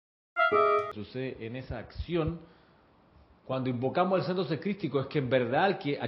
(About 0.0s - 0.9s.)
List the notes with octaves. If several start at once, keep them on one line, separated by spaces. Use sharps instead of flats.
E5 F5
G#4 D#5 E5 D6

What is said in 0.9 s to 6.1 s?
sucede en esa acción cuando invocamos al santo ser crístico es que en verdad a